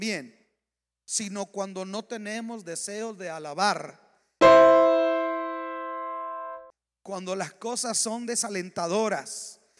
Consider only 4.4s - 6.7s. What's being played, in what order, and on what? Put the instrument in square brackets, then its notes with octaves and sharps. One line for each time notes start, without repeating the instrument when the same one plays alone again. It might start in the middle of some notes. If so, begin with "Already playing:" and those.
[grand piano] E4 C5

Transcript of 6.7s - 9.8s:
cuando las cosas son desalentadoras,